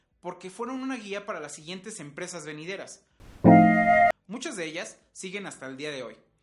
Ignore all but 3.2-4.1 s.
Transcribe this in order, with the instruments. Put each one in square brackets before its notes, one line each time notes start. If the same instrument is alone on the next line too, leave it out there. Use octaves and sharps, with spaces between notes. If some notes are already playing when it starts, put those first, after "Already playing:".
[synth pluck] A2 F3 A3 C4 D#4 [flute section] D#5 F5